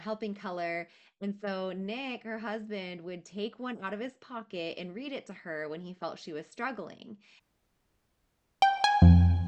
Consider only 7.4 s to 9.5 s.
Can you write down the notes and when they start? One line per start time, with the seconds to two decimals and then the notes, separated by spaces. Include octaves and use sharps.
8.62 G5
8.84 G#5
9.02 F2